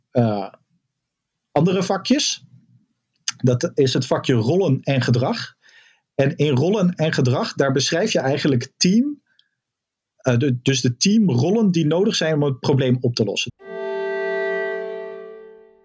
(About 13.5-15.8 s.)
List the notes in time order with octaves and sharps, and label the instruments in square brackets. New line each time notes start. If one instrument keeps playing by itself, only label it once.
[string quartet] F#3 A3 G4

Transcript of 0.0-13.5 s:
uh, andere vakjes. Dat is het vakje rollen en gedrag. En in rollen en gedrag, daar beschrijf je eigenlijk team. Uh, de, dus de teamrollen die nodig zijn om het probleem op te lossen.